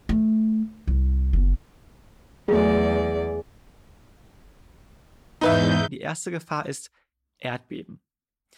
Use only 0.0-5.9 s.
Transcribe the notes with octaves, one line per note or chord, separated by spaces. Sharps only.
A3
C2
F#1 B3
E2 F#3 A3 G#4 D5
E2 G#2 D#4 B4 E5 G6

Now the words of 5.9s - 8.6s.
Die erste Gefahr ist Erdbeben.